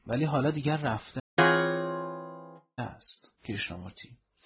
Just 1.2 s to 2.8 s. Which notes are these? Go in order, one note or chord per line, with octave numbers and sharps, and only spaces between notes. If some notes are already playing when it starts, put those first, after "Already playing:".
E3 C4 F4 G#4 C#5 F#5